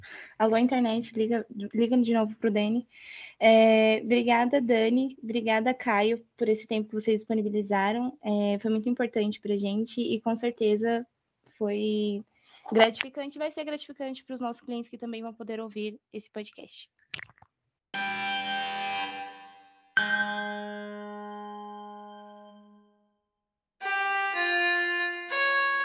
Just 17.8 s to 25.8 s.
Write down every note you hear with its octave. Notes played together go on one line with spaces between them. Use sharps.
B4 G5
G#3 G6
G4
F4
C#5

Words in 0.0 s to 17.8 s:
Alô, internet, liga, liga de novo para o Dani. É, obrigada, Dani. Obrigada, Caio, por esse tempo que vocês disponibilizaram. É, foi muito importante para a gente e com certeza foi gratificante, vai ser gratificante para os nossos clientes que também vão poder ouvir esse podcast.